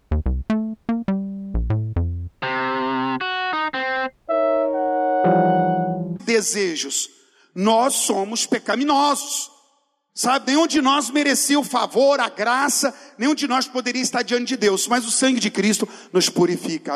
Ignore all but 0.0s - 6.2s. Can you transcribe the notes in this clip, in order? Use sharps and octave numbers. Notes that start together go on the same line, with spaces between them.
D#2
C2
A3
A#3
G3
A#1
A2
F2
C3
F#4
D#4
C4
D#4 A#4 C#5 E5
F#5
E3 F3 G3